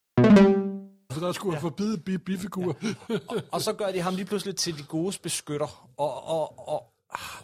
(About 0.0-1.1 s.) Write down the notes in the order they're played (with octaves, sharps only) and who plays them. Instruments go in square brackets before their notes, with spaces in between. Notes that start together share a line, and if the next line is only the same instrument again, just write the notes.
[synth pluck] B2
A3
G#3
G3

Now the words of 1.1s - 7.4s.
skulle, der skulle ja. forbyde bi- bifigur. Ja. og, og så gør de ham lige pludselig til de gode beskytter. Og, og, og ah,